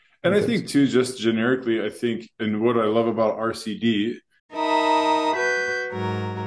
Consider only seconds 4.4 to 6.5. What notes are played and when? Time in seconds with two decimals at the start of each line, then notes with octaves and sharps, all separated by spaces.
4.54 D#4 A#4 E5 A5 B5 D#6
5.35 F#4 B4 G6
5.92 G#2 F#3 A#4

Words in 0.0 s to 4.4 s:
And I think too, just generically, I think, and what I love about RCD